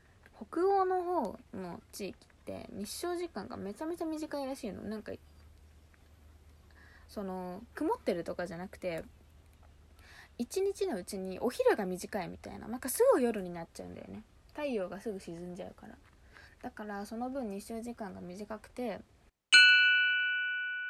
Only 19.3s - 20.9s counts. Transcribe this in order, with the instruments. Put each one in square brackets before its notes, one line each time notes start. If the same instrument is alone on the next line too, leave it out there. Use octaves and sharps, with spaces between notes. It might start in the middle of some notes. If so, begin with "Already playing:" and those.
[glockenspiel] F#6 D7 E7 F#7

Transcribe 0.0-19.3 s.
北欧の方の地域って日照時間がめちゃめちゃ短いらしいの。なんかその曇ってるとかじゃなくて一日のうちにお昼が短いみたいななんかすぐ夜になっちゃうんだよね。太陽がすぐ沈んじゃうから。だからその分日照時間が短くて